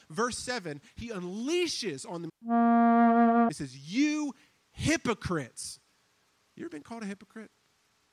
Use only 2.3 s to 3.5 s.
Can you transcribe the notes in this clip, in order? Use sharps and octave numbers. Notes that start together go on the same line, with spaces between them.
A#3